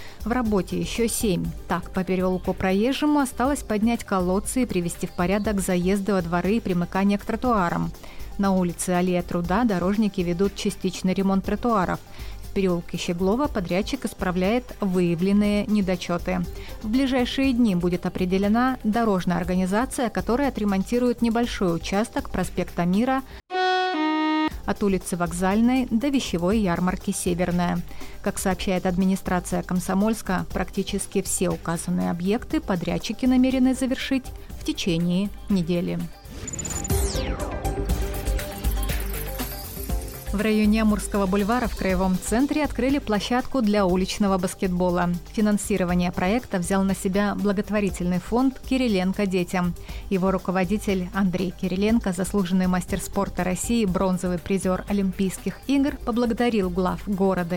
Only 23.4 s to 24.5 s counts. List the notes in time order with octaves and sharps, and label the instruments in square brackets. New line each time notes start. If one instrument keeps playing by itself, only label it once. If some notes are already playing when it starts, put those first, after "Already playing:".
[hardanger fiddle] F#4
D#4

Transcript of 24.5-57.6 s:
от улицы Вокзальной до вещевой ярмарки «Северная». Как сообщает администрация Комсомольска, практически все указанные объекты подрядчики намерены завершить в течение недели. В районе Амурского бульвара в Краевом центре открыли площадку для уличного баскетбола. Финансирование проекта взял на себя благотворительный фонд «Кириленко детям». Его руководитель Андрей Кириленко, заслуженный мастер спорта России, бронзовый призер Олимпийских игр, поблагодарил глав города